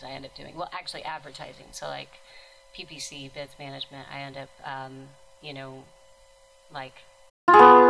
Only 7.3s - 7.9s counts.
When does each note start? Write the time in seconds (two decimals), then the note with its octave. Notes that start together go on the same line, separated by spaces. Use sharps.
7.48 F4
7.53 G#4
7.59 B3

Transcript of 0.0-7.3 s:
I end up doing. Well, actually, advertising. So like PPC, bids management. I end up, um, you know, like